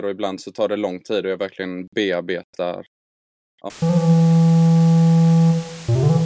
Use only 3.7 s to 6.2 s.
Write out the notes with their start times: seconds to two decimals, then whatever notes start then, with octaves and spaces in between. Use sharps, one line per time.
3.82 E3
3.89 F3
3.97 E3
5.88 A#2
5.95 C3
6.03 D3
6.09 E3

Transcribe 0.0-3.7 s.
och ibland så tar det lång tid och jag verkligen bearbetar ja,